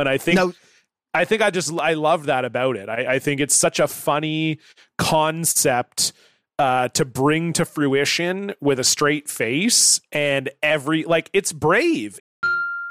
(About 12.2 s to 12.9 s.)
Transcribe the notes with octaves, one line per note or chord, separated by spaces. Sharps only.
F6